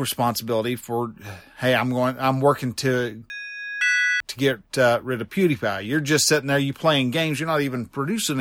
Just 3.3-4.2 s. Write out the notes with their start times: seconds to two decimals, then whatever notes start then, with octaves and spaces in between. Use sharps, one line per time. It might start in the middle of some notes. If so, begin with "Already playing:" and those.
Already playing: G#6 D#7
3.81 F#6 B6 E7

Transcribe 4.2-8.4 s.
to get uh, rid of PewDiePie. You're just sitting there, you playing games. You're not even producing